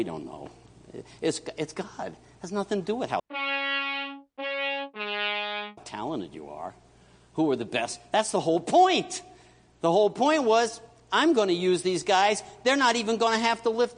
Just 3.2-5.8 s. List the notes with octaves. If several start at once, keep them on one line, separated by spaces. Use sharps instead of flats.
C#4
C#4
G#3